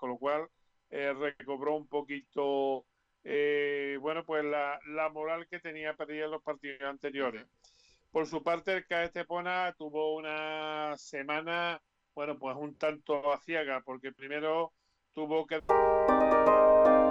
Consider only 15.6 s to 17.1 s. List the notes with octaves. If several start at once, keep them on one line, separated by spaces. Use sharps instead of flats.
G#3 G4 A#4
C4 D#4 D5
D#5
A#4 D5
G#3 C5 D#5
C4 D#4 D5 F5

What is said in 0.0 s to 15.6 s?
con lo cual eh, recobró un poquito, eh, bueno, pues la, la, moral que tenía perdida en los partidos anteriores. Por su parte, el KS Estepona tuvo una semana, bueno, pues un tanto aciaga, porque primero tuvo que